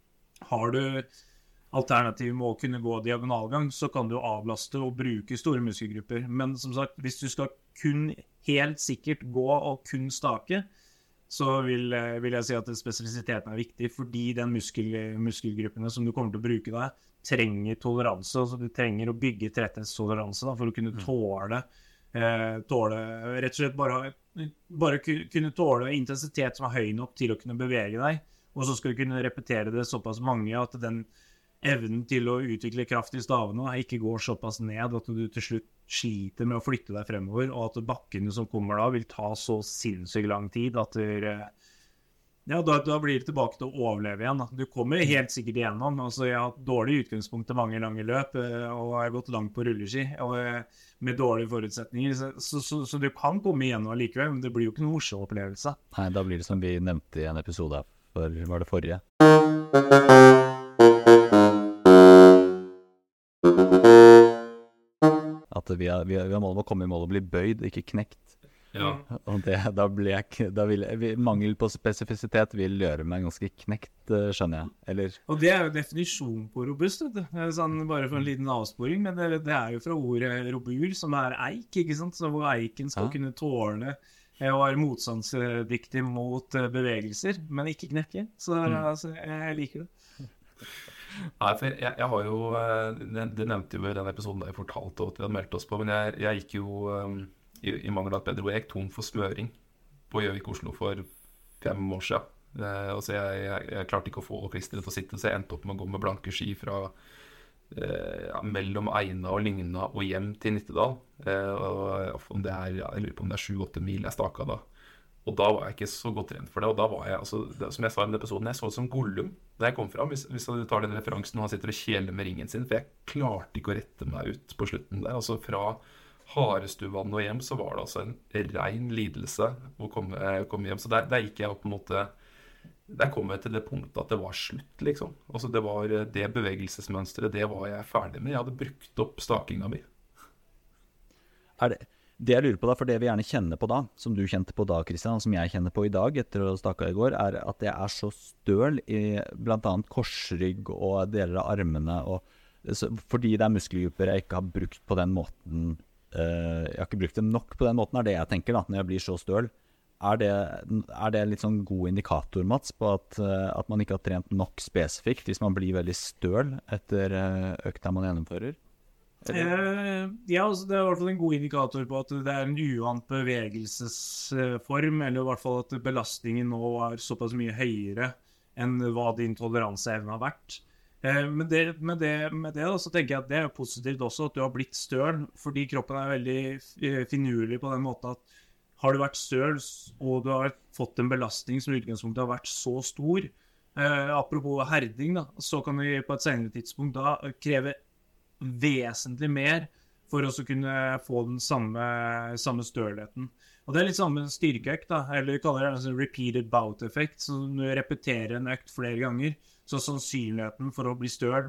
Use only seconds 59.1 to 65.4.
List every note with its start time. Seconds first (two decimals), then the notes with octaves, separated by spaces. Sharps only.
59.20 D#3
59.74 C#3
59.91 C#3
60.09 C3
60.79 A#2
61.07 A#2
61.32 G#2
61.85 F#2
63.44 F2
63.57 F#2
63.71 F#2
63.83 A#2
65.02 D#3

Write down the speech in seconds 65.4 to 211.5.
At vi har, vi har, vi har mål om å komme i mål og bli bøyd, ikke knekt. Ja. Og det, da blir jeg, da vil, jeg Mangel på spesifisitet vil gjøre meg ganske knekt, eh, skjønner jeg. Eller Og det er jo definisjonen på robust, vet du. Sånn, bare for en liten avsporing, men det, det, er jo fra ordet robur, som er eik, ikke sant. Så hvor eiken skal ja. kunne tåle eh, og være motstandsdyktig mot eh, bevegelser, men ikke knekke. Så mm. altså, jeg liker det. Nei, for jeg, jeg, har jo Du Det, det nevnte jo i den episoden da jeg fortalte at vi hadde meldt oss på, men jeg, jeg gikk jo um, i, i mangel av et bedre ord, jeg gikk tom for smøring på Gjøvik Oslo for fem år siden. Eh, så jeg, jeg, klarte ikke å få klisteret til å sitte, så jeg endte opp med å gå med blanke ski fra eh, ja, mellom Eina og Lygna og hjem til Nittedal. Eh, og om det er, jeg lurer på om det er sju-åtte mil jeg staka da. Og da var jeg ikke så godt trent for det. Og da var jeg, altså, det, som jeg sa i den episoden, jeg så ut som Gollum da jeg kom fram. Hvis, hvis du tar den referansen og han sitter og kjeler med ringen sin. For jeg klarte ikke å rette meg ut på slutten der. Altså fra Harestuvann og hjem så var det altså en rein lidelse å komme, eh, komme hjem. Så der, der, gikk jeg på en måte Der kom jeg til det punktet at det var slutt, liksom. Altså det var eh, det bevegelsesmønsteret, det var jeg ferdig med. Jeg hadde brukt opp stakinga mi. Er det det jeg lurer på da, for det vi gjerne kjenner på da, som du kjente på da, Kristian, som jeg kjenner på i dag etter å ha av i går, er at jeg er så støl i bl.a. korsrygg og deler av armene. Og, fordi det er muskelgrupper jeg ikke har brukt på den måten uh, Jeg har ikke brukt det nok på den måten, er det jeg tenker da, når jeg blir så støl. Er det, er det litt sånn god indikator, Mats, på at, at man ikke har trent nok spesifikt hvis man blir veldig støl etter uh, økta man gjennomfører? Eh, ja, altså, Det er i hvert fall en god indikator på at det er en uvant bevegelsesform, eller i hvert fall at belastningen nå er såpass mye høyere enn hva din toleranseevne har vært. Eh, men det, med det, med det da, så tenker jeg at det er positivt også, at du har blitt støl, fordi kroppen er veldig eh, finurlig på den måten at har du vært støl og du har fått en belastning som i utgangspunktet har vært så stor, eh, apropos herding, da, så kan du på et senere tidspunkt da kreve vesentlig mer for å kunne få den samme, samme stølheten. Og Det er litt samme styrkeøkt, eller vi kaller det en sånn repeated bout-effekt. Så når du repeterer en økt flere ganger, så er sannsynligheten for å bli støl